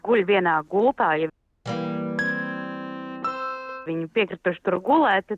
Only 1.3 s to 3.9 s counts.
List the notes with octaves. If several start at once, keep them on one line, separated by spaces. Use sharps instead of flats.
E3 G3 A#3
C4 G#6
C5 E6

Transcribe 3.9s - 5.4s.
viņi piekrituši tur gulēt,